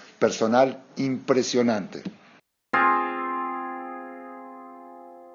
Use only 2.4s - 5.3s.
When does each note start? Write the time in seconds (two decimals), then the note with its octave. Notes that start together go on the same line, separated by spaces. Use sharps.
2.73 C4 F4 G#4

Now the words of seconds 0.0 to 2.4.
personal impresionante.